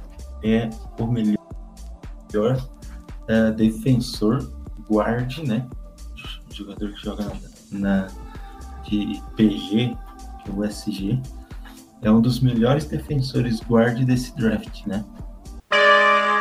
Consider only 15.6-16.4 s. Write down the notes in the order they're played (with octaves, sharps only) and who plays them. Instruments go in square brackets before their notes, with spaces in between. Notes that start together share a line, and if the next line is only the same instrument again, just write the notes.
[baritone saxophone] G#3 [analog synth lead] D5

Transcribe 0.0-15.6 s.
É o melhor é, defensor, guarde, né? Jogador que joga na, de PG, que é é um dos melhores defensores guard desse draft, né?